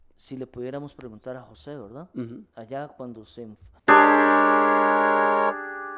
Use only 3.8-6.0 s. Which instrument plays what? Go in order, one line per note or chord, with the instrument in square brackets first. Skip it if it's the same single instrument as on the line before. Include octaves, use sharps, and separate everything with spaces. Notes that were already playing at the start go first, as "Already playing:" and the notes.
[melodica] G#3 A#4 C#5 [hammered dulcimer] D4 G4 G#4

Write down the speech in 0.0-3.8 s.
si le pudiéramos preguntar a José, ¿verdad? Allá cuando se,